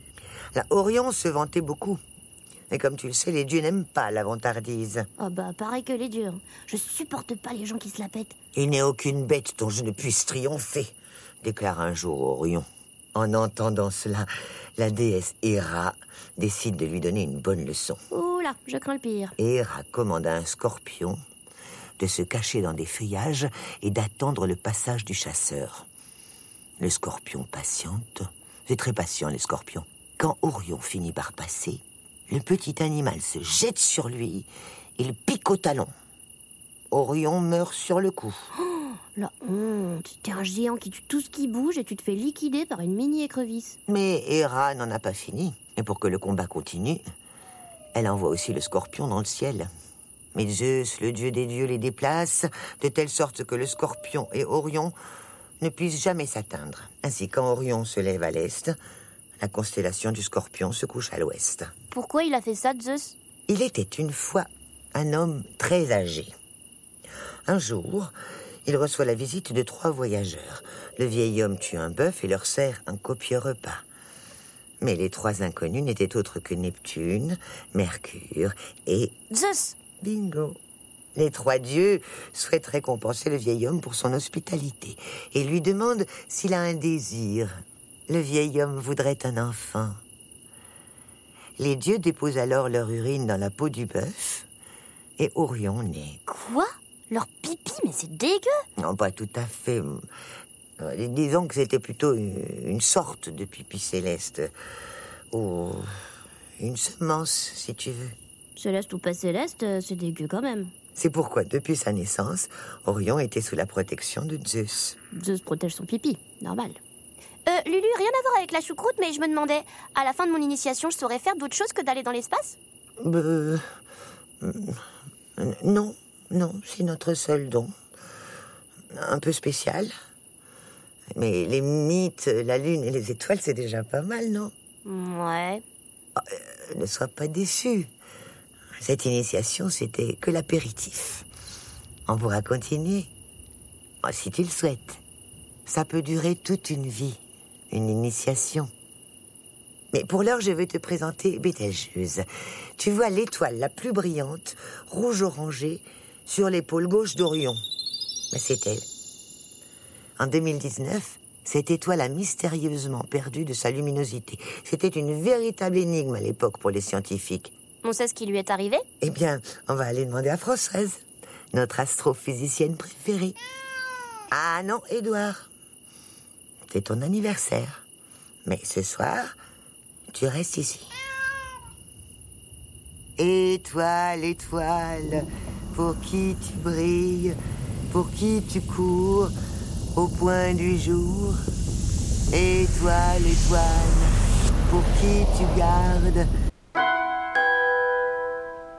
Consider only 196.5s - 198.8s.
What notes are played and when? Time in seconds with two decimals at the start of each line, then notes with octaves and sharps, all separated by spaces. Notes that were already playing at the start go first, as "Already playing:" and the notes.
196.75 E4 F#5 C6
197.35 B4 G5 G#6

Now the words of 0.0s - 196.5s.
Là, Orion se vantait beaucoup. Et comme tu le sais, les dieux n'aiment pas la vantardise. Ah bah pareil que les dieux. hein. Je supporte pas les gens qui se la pètent. Il n'est aucune bête dont je ne puisse triompher, déclare un jour Orion. En entendant cela, la déesse Héra décide de lui donner une bonne leçon. Oula, je crains le pire. Héra commande à un scorpion de se cacher dans des feuillages et d'attendre le passage du chasseur. Le scorpion patiente. C'est très patient, les scorpions. Quand Orion finit par passer, le petit animal se jette sur lui et le pique au talon. Orion meurt sur le coup. La honte. T'es un géant qui tue tout ce qui bouge et tu te fais liquider par une mini écrevisse. Mais Héra n'en a pas fini. Et pour que le combat continue, elle envoie aussi le scorpion dans le ciel. Mais Zeus, le dieu des dieux, les déplace, de telle sorte que le scorpion et Orion ne puissent jamais s'atteindre. Ainsi, quand Orion se lève à l'est, la constellation du scorpion se couche à l'ouest. Pourquoi il a fait ça, Zeus? Il était une fois un homme très âgé. Un jour, il reçoit la visite de trois voyageurs. Le vieil homme tue un bœuf et leur sert un copieux repas. Mais les trois inconnus n'étaient autres que Neptune, Mercure et Zeus Bingo. Les trois dieux souhaitent récompenser le vieil homme pour son hospitalité et lui demandent s'il a un désir. Le vieil homme voudrait un enfant. Les dieux déposent alors leur urine dans la peau du bœuf et Orion naît. Quoi? Leur pipi, mais c'est dégueu Non, pas tout à fait. Euh, Disons que c'était plutôt une, sorte de pipi céleste. Ou une semence, si tu veux. Céleste ou pas céleste, euh, c'est dégueu quand même. C'est pourquoi, depuis sa naissance, Orion était sous la protection de Zeus. Zeus protège son pipi, normal. Euh, Lulu, rien à voir avec la choucroute, mais je me demandais, à la fin de mon initiation, je saurais faire d'autres choses que d'aller dans l'espace? Euh, euh, non, Non, c'est notre seul don. Un peu spécial. Mais les mythes, la lune et les étoiles, c'est déjà pas mal, non? Ouais. Ne sois pas déçu. Cette initiation, c'était que l'apéritif. On pourra continuer. Oh, si tu le souhaites. Ça peut durer toute une vie, une initiation. Mais pour l'heure, je vais te présenter Bételgeuse. Tu vois l'étoile la plus brillante, rouge-orangée, sur l'épaule gauche d'Orion. C'est elle. En 2019, cette étoile a mystérieusement perdu de sa luminosité. C'était une véritable énigme à l'époque pour les scientifiques. On sait ce qui lui est arrivé? Eh bien, on va aller demander à Françoise, notre astrophysicienne préférée. Ah non, Édouard. C'est ton anniversaire. Mais ce soir, tu restes ici. Étoile, étoile, pour qui tu brilles, pour qui tu cours, au point du jour. Étoile, étoile, pour qui tu gardes